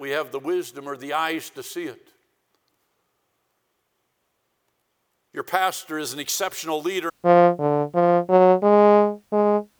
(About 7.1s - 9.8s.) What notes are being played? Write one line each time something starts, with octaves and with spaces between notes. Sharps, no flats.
F3
D3
F3
F#3
G#3
G#3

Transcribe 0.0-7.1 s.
we have the wisdom or the eyes to see it. Your pastor is an exceptional leader,